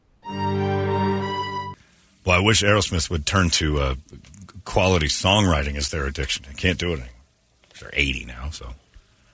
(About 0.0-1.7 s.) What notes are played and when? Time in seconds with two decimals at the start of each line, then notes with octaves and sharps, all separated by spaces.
0.25 G2 D3 G3 A#5
0.58 G5
0.90 A#5
1.22 B5